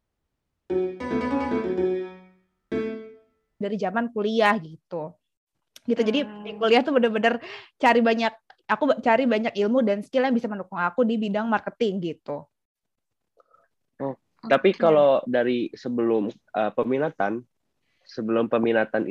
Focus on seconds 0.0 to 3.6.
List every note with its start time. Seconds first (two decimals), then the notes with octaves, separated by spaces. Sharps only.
0.70 F#3
1.00 B3
1.11 A3
1.21 B3
1.31 C#4
1.40 B3
1.51 A3
1.64 F#3
1.78 F#3
2.72 A3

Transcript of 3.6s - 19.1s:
dari zaman kuliah gitu. Gitu. Hmm. Jadi di hmm. kuliah tuh bener-bener cari banyak aku cari banyak ilmu dan skill yang bisa mendukung aku di bidang marketing gitu. Okay. tapi kalau dari sebelum uh, peminatan, sebelum peminatan